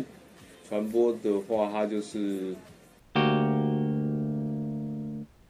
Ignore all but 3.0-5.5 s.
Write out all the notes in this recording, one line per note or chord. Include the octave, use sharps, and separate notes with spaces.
D2 A#3 F#4 G4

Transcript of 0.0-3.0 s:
传播的话，他就是